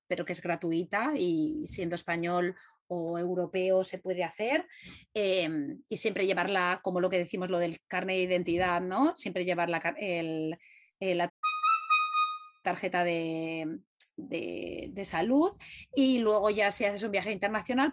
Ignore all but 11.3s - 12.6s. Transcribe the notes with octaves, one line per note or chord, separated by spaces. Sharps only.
D#6
D#6
E6
D#6
D#6